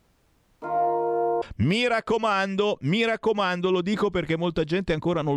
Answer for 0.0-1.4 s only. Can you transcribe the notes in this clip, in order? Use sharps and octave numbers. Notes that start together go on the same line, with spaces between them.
D#3 F4 A#5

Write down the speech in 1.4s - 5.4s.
Mi raccomando, mi raccomando, lo dico perché molta gente ancora non